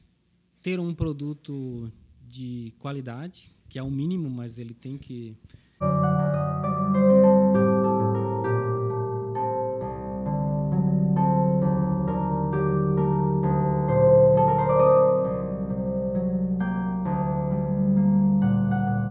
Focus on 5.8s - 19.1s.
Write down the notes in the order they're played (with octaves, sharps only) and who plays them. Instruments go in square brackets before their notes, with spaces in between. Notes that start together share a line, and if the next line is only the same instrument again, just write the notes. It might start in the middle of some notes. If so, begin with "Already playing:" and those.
Already playing: [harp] F#2 D3 F#3 D5
F#5
F#2
D#5
G3 D5
C5
C4
A4
A2 G4
A4
A2
A#4
A#2 G4
A3
C4 A4
C2
D3
F#3
C4 A4
D#2
D3 A#4
F#3 G4
A3 A#4
D2
A#2 C5
F#3 A4
A#4
C5
D5
C4 D#5
C2
C3
F#3
A#3 G5
D2
G3
A#3
A#2 F#5
F#5
A#2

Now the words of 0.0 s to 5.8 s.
ter um produto de qualidade, que é o mínimo, mas ele tem que